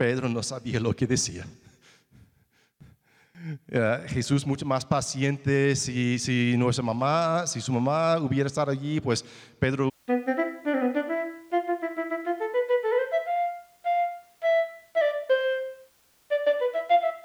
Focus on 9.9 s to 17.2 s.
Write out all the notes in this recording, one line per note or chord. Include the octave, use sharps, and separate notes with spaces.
B3
C4
E4
D4
C4
B3
D4
E4
F4
F4
E4
E4
E4
F4
A4
B4
B4
A4
B4
C5
E5
F5
F5
E5
E5
D5
C5
D5
D5
B4
E5
F5
E5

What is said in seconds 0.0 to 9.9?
Pedro no sabía lo que decía. Jesús mucho más paciente, si, si nuestra mamá, si su mamá hubiera estado allí, pues Pedro